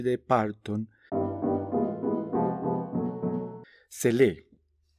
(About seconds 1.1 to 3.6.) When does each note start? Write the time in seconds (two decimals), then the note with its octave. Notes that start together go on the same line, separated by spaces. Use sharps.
1.12 G2 D#3 G3 B3 E4
1.42 G2 D#3 G3 B3
1.72 A2 E3 G#3 B3 F4
2.03 A2 E3 G#3 B3
2.33 C3 F3 G#3 B3 F#4
2.62 C3 F3 G#3 B3
2.93 B2 F#3 A3
3.22 B2 F#3 A3